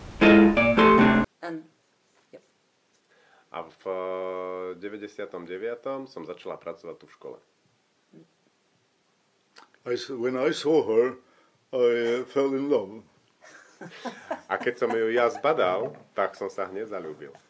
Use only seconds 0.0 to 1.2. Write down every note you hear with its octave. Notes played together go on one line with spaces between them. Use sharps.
G#3 E4 F4 A4 D#5
A#2 D5
A3 G4 A4 C6
C3 A3 C4 D4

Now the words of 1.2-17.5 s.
And A v eh, 99. som začala pracovať tu v škole. I, when I saw her, I uh, fell in love. A keď som ju ja zbadal, tak som sa hneď zalúbil.